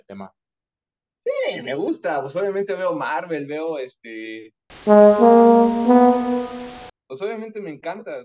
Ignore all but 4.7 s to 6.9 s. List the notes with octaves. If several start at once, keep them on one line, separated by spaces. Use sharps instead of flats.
G#3
A#3
B3